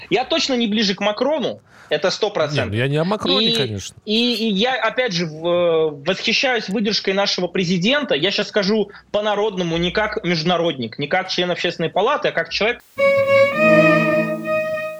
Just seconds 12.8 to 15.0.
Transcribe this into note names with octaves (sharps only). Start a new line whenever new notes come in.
C#5
C#5
E3 A3 D#4 D#5
D#5